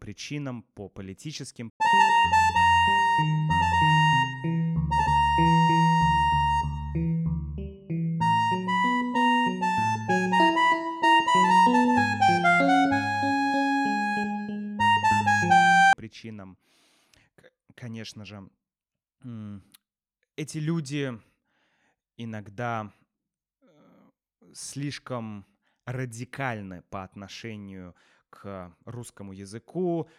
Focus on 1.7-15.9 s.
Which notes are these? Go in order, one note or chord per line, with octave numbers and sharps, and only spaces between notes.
A5
A#5
G3
A5
A#5
F2
A5
F2 A#5
G3
D#3
F2 A#5
A5
A#5
D#3
C3
E3
D2
A#5
A5
D2 A#5
E3
E3
D2
D2
D2
E3
D2
G3
E3
A2 A#5
F#3
B5
B3
B3 A#5
F#3
A5
A2
F#3 G#5
A#5
E4
B5
E4
E4 A#5
B5
F#3
A5
A#5
B3
A5
A5
G#2 G#5
G5
F3
F5
C#4
F#5
G#2 G#5
C#4
C#4
G#3
G#3
G#3
G#2 A#5
A5
G#2
G#5
F3
G5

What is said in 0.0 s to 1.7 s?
причинам, по политическим